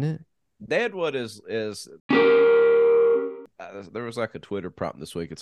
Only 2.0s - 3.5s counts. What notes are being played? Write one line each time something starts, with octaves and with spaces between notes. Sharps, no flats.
C#4 G4 A#4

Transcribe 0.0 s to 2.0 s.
it. Deadwood is is